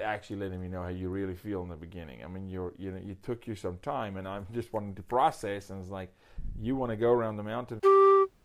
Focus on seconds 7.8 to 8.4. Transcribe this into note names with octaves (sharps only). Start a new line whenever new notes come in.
G4